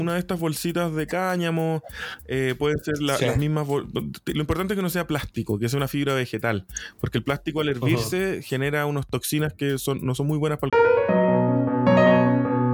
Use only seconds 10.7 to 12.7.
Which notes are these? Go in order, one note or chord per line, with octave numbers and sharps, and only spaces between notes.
A#4
B4
C#5
F#3 D#5
B2
C#4
B2
F#3 C#5
D#5
B2 C#5
C#4
B2